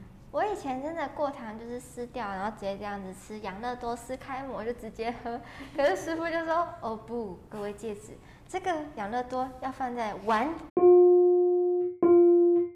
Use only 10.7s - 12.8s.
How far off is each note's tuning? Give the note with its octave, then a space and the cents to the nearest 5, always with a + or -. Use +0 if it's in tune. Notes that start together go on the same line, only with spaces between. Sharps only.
F4 +35
F4 -10